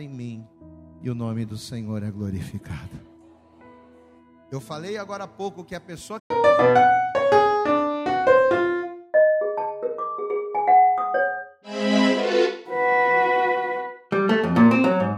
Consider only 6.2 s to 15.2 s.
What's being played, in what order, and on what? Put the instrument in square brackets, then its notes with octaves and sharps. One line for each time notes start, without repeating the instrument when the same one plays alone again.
[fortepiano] A#4
D5
B2
F#5
C#5
G#4
D4
F#4
C5
F4
[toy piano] D#5
G#4
A5
A#4
D6
G#4
G#4
G#5
F#5
D#6
C#5
[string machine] G#3 C4 E5 B5
F4 F#4 A4 B4
[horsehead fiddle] F#4 B4
[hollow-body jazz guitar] G3
A3
F2
A#2
C4
F#3
G#2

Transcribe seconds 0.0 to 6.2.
em mim e o nome do Senhor é glorificado. Eu falei agora há pouco que a pessoa